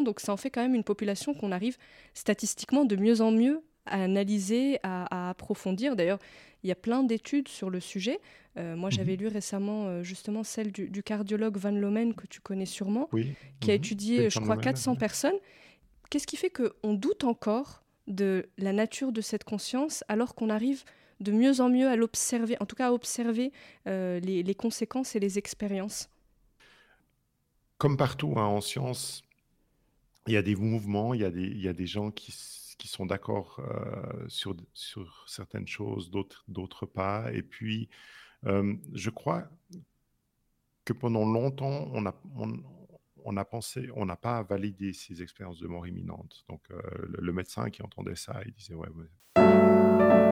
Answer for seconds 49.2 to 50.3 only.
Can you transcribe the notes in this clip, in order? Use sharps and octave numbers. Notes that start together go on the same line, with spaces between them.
G2 F#3 A3 E5
D5
F#3 A3 E5